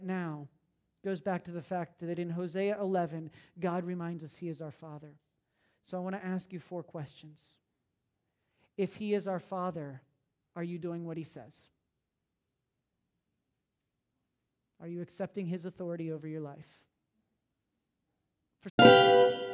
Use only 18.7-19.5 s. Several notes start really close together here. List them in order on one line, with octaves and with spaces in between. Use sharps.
F5 B4 G4